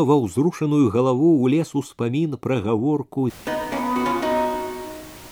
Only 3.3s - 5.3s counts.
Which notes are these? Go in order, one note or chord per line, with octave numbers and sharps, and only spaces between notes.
B3 D#4
A#3 B3 C#4
F#4
C#4 F4
B3 D#4 F#4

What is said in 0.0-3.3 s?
ва ўзрушаную галаву улез успамін пра гаворку